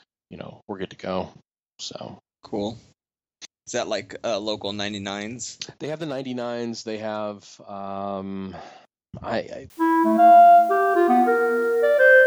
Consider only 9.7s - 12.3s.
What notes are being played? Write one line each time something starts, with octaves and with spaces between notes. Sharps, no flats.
E4
A3
F5
G4
F4
B3
A#4
D5
C5